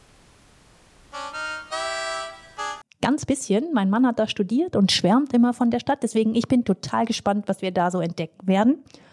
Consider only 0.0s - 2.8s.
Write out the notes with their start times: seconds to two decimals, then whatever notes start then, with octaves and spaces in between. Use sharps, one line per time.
1.14 C#4 D4
1.34 D#4 F6
1.72 E4 G4 E5
2.58 D4 G#4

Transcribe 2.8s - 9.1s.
ganz bisschen. Mein Mann hat da studiert und schwärmt immer von der Stadt. Deswegen, ich bin total gespannt, was wir da so entdecken werden.